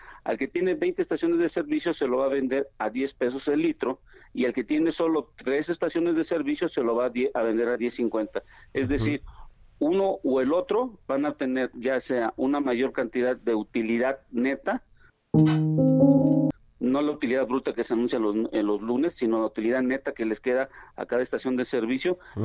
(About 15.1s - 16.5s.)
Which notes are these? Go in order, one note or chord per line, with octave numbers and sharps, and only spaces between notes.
D#3
C4
C#4
C#4
D#4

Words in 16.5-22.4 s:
no la utilidad bruta que se anuncia los, en los lunes, sino la utilidad neta que les queda a cada estación de servicio uh -huh.